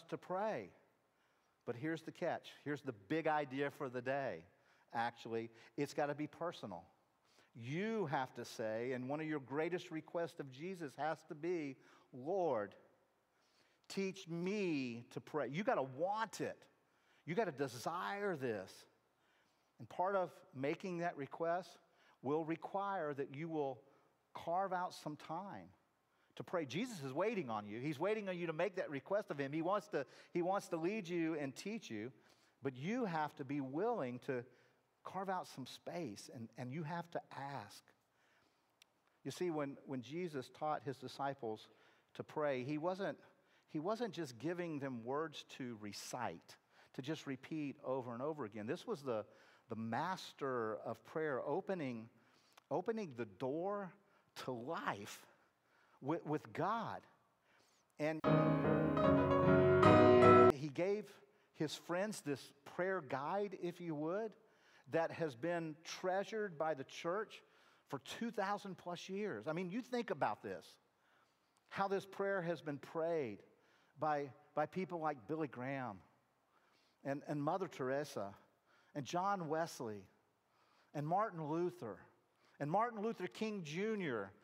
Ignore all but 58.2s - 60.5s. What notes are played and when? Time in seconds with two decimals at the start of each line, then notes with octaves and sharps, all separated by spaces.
58.24 E2 D#3 G#3 C#4 D#5
58.64 E2 D#3 G#3 C#4
58.97 D#5
59.03 F#2 C#3 F#3 C#5
59.17 B4
59.31 C#5
59.43 F#2 C#3 F#3
59.83 G#2 F#3 B3 D#5
60.22 G#2 F#3 B3 E5